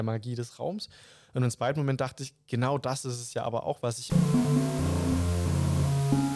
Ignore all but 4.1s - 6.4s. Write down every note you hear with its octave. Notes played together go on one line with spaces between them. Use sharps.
D3 F3
B3
D3
C4
F2
F2
C#3
C#3
C#4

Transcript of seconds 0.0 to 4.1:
Magie des Raums. Und im zweiten Moment dachte ich, genau das ist es ja aber auch, was ich